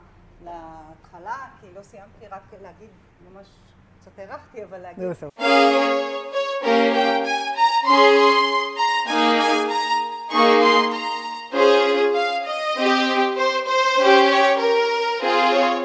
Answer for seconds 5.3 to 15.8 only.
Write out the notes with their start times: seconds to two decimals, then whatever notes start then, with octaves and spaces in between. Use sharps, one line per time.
5.41 A#3 C#4 G#4 F5
5.71 C#5
6.32 C#5
6.64 A#3 C#4 G4 A#4
6.94 G5
7.25 G#5
7.56 A#5
7.86 C#4 G#4 C6
8.17 C6
8.78 A#5
9.08 A#3 D#4 G#4 G#5
9.39 G#5
9.70 A#5
10.31 A#3 D#4 G#4 C#6
10.63 C6
10.93 A#5
11.53 C#4 F4 G#4 C5
12.15 F5
12.46 D#5
12.76 C4 G4
13.37 C5
13.68 C5
13.99 C#4 G4
14.30 C#5
14.60 A#4
15.22 C4 F4 G#4
15.52 C#5